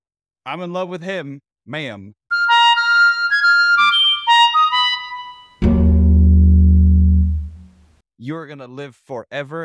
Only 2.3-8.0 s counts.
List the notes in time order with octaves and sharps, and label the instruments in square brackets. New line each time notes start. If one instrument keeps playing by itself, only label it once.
[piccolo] F6
A#5
F6
G#6
F6
D6
G7
A#5
D#6
B5
[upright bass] D#2 F#3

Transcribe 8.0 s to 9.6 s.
You're going to live forever,